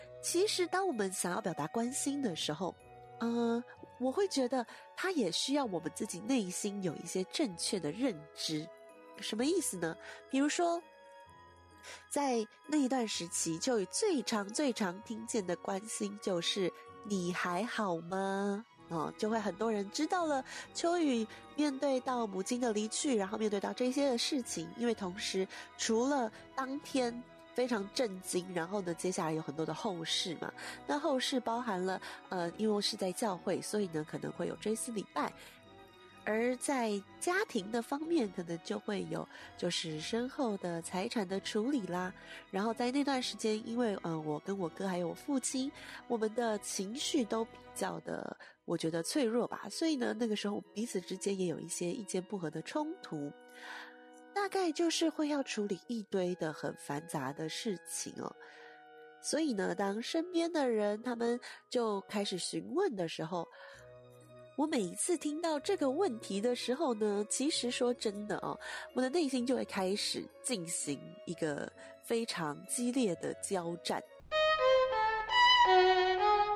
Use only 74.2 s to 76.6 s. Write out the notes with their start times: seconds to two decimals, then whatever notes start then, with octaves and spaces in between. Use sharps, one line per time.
74.32 D#5
74.61 C5
74.93 A4
75.30 B5
75.67 F#4
76.20 G#4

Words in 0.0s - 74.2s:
其实当我们想要表达关心的时候，嗯、我会觉得他也需要我们自己内心有一些正确的认知，什么意思呢？比如说。在那一段时期，秋雨最常、最常听见的关心就是“你还好吗？”哦，就会很多人知道了。秋雨面对到母亲的离去，然后面对到这些的事情，因为同时除了当天非常震惊，然后呢，接下来有很多的后事嘛。那后事包含了，呃，因为是在教会，所以呢可能会有追思礼拜。而在家庭的方面，可能就会有就是身后的财产的处理啦。然后在那段时间，因为嗯，我跟我哥还有我父亲，我们的情绪都比较的，我觉得脆弱吧。所以呢，那个时候彼此之间也有一些意见不合的冲突，大概就是会要处理一堆的很繁杂的事情哦。所以呢，当身边的人他们就开始询问的时候，我每一次听到这个问题的时候呢，其实说真的哦，我的内心就会开始进行一个非常激烈的交战，